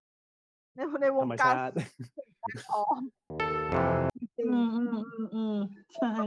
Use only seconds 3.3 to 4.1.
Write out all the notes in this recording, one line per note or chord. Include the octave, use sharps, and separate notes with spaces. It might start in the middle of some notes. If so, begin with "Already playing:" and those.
Already playing: D#2
A4
F2 C3 E3